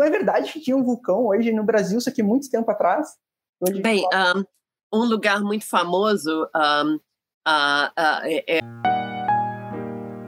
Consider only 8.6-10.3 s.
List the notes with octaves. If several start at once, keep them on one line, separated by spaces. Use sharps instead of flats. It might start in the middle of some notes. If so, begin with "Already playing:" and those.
Already playing: A#2
G3 A#3 D#4 G4 F#5
A#2 G#5
G3 A#3 D#4 G4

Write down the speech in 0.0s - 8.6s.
é verdade que tinha um vulcão hoje no Brasil, só que muito tempo atrás. Bem, um, um, lugar muito famoso um, é,